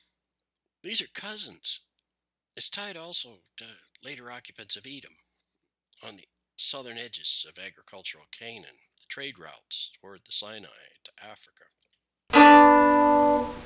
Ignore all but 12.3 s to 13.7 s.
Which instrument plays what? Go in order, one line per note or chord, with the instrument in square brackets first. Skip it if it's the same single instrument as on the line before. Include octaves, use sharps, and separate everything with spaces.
[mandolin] B3 D4 D6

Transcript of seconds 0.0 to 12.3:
These are cousins. It's tied also to later occupants of Edom on the southern edges of agricultural Canaan, the trade routes toward the Sinai to Africa.